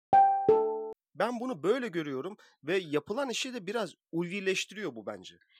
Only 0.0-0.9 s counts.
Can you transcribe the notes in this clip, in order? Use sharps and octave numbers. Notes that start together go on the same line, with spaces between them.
G5
A4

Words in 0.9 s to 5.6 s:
Ben bunu böyle görüyorum ve yapılan işi de biraz ulvileştiriyor bu bence.